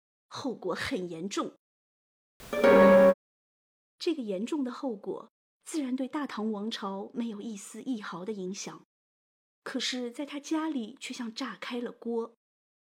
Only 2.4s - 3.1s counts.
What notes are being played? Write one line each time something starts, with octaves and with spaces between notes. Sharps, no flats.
D5
G3 C#4 G4 A#4 C#5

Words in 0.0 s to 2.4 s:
后果很严重。